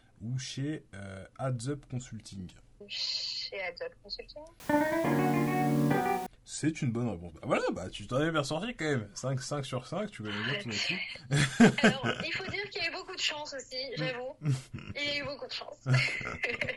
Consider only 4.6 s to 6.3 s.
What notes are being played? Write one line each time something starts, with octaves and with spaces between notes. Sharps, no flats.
D4
D#4
E4
D3 F#3 A#3 C#4 F4
F#4
F4
F#4
F#3 B3 G4
G4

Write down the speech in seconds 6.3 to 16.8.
C'est une bonne réponse. Bah, voilà, bah tu t'en es bien sorti quand même. 5, 5 sur 5, tu connais bien ton équipe. Alors, il faut dire qu'il y a eu beaucoup de chance aussi, j'avoue. Il y a eu beaucoup de chance.